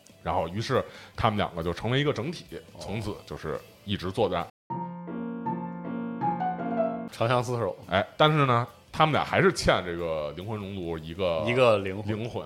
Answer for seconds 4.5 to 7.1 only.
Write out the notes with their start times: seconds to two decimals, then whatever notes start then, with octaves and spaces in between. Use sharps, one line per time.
4.70 F3 A#5
5.07 A#3 C#4
5.45 F3 A5
5.84 A#3 C#4
6.21 F3 G#5
6.40 F#5
6.58 A#3 F5
6.62 C#4
6.71 F5
6.77 E5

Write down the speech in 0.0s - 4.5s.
然后，于是他们两个就成为一个整体，从此就是一直作战。